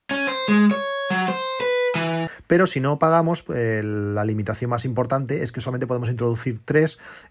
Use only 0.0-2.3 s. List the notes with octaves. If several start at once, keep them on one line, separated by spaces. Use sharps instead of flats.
C#4
C5
G#3
C#5
F#3
C5
B4
E3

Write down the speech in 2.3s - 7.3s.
pero si no pagamos eh, la limitación más importante es que solamente podemos introducir tres